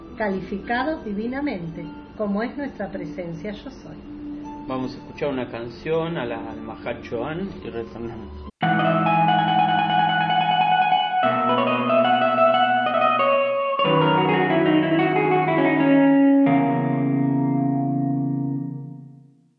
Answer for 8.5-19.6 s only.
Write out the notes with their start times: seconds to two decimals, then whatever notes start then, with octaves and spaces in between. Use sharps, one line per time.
8.62 G#2 E3 F#5
8.79 D#5
8.85 E5
9.06 G#5
9.28 F#5
9.39 G#5
9.48 F#5
9.59 G#5
9.69 F#5
9.79 G#5
9.90 F#5
9.99 G#5
10.09 F#5
10.21 G#5
10.30 F#5
10.41 G#5
10.51 F#5
10.61 G#5
10.72 F#5
10.82 G#5
10.92 F#5
11.23 B2 A#3 E5
11.49 B4
11.58 C#5
11.67 D#5
11.89 E5
12.05 F#5
12.21 E5
12.38 E5
12.54 F#5
12.86 D#5
12.94 E5
13.01 D#5
13.19 C#5
13.79 C#5
13.84 F#2 D#3 F#3 B4
14.01 A#4
14.17 F#4
14.29 G#4
14.33 F#4
14.50 E4
14.66 D#4
14.83 E4
14.99 F#4
15.16 G#4
15.31 F#4
15.48 E4
15.58 C#4
15.65 D#4
15.80 C#4
16.46 E2 C#3 A#3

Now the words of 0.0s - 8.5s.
calificados divinamente como es nuestra presencia yo soy. Vamos a escuchar una canción a la Mahachoan y retornamos.